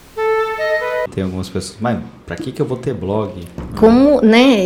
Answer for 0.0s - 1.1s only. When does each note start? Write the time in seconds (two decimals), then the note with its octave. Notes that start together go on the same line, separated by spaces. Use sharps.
0.16 A4
0.58 D#5
0.80 B4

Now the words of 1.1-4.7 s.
tem algumas pessoas, mas para que que eu vou ter blog? Como, né?